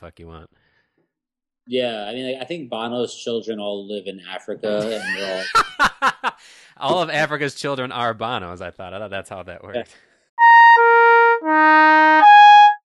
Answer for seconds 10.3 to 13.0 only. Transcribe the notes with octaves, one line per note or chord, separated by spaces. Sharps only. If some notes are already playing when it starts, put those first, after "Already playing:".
A#5
A#4
D#4
G#5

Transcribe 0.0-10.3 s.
fuck you want. Yeah. I mean, like, I think Bono's children all live in Africa and they're all, all of Africa's children are Bonos. I thought. I thought that's how that worked.